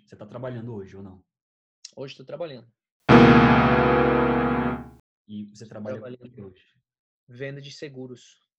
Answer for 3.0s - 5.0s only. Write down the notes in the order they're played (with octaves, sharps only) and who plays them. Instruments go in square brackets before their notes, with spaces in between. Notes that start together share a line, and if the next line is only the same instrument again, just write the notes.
[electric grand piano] C#2 B2 E3 A#3 B3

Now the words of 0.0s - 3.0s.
Você está trabalhando hoje ou não? Hoje estou trabalhando.